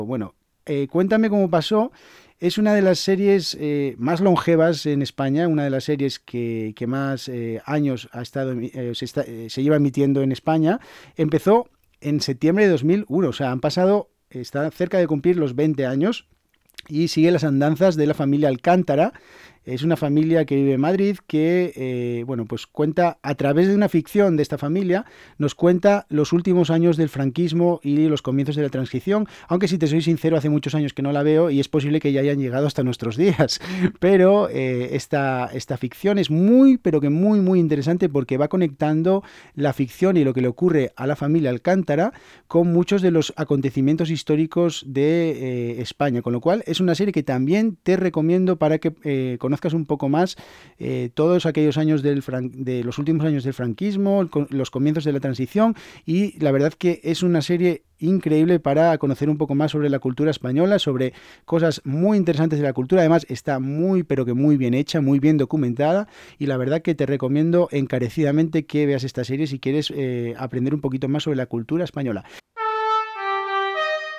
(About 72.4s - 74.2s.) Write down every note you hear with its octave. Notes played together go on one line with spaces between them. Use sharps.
A4
G4
G4
D#5